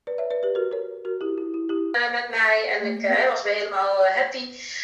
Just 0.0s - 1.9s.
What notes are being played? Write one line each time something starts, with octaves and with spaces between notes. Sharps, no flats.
B4 D5
C#5 E5
B4 D5
G4 B4
F#4 A#4
A#4 C#5
F#4 A#4
E4 G4
E4
E4
E4 G4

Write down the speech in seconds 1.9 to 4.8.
met mij. En ik mhm. was weer helemaal happy.